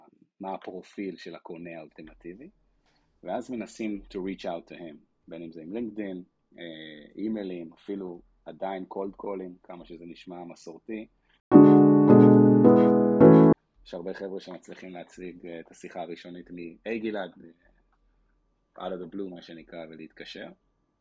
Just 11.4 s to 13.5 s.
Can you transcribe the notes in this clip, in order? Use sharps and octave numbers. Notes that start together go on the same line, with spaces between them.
D3 G#3 D4 F#4
B2 G#3 D4 A4
G#3 B3 E4
E3 A3 C#4 F#4 B4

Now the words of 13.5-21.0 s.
יש הרבה חבר'ה שמצליחים להציג אה, את השיחה הראשונית מ-היי גלעד, out of the blue מה שנקרא, ולהתקשר.